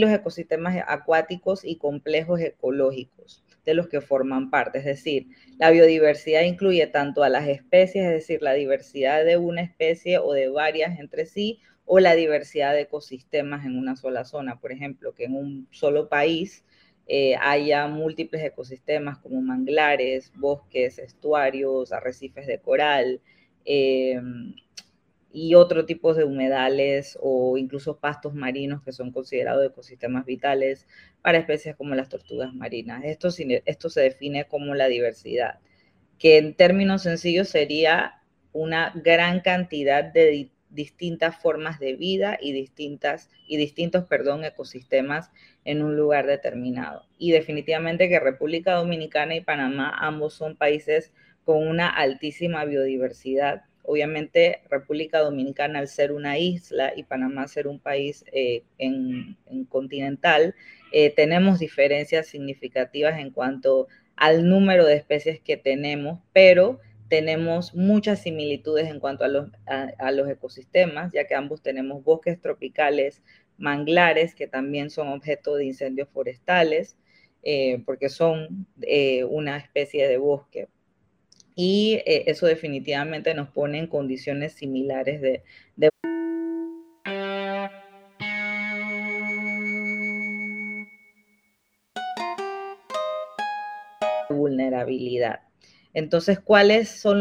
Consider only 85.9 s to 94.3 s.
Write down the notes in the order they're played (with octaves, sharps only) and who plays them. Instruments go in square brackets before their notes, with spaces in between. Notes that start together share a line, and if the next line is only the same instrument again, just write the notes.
[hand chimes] E4
[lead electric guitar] G3
[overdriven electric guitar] G#3 [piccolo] C#7
[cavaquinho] F#5
F4 A#5
G4
C5 D#5
G#5
D#5 F#5 G#5 A#5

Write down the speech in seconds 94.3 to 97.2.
vulnerabilidad. Entonces, ¿cuáles son